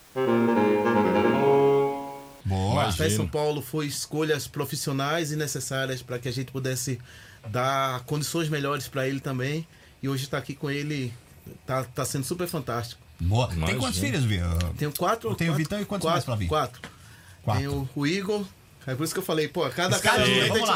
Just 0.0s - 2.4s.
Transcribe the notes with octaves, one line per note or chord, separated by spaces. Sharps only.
C3
A#2
A#2
G#2
A#2
G#2
F#2
G#2
A#2
C#3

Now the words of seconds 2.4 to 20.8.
Boa. Estar em São. Paulo foi escolhas profissionais e necessárias para que a gente pudesse dar condições melhores para ele também. E hoje estar aqui com ele tá, tá sendo super fantástico. Boa. Tem Imagina. quantos filhos, viu? Tenho quatro. Eu tenho o Vitão e quantos quatro, mais pra vir? Quatro. Quatro. Tenho o Igor. É por isso que eu falei, pô, cada cada Escadinha, vamos gente lá.